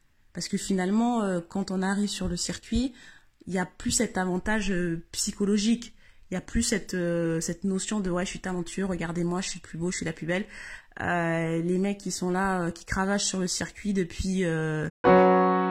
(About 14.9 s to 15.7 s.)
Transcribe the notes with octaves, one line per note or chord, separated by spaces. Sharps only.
F#3 C#4 F#4 B4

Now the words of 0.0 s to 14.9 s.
Parce que finalement, euh, quand on arrive sur le circuit, il n'y a plus cet avantage psychologique. Il n'y a plus cette, cette notion de ouais, je suis talentueux, regardez-moi, je suis le plus beau, je suis la plus belle. les mecs qui sont là, qui cravachent sur le circuit depuis,